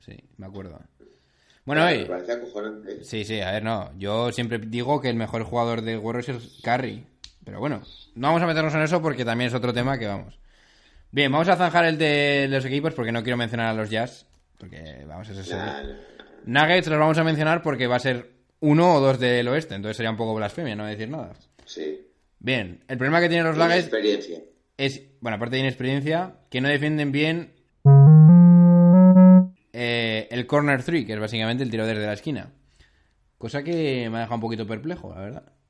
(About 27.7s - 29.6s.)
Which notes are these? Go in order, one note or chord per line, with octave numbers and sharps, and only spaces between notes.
C#3
D#3
F3
F#3
F#3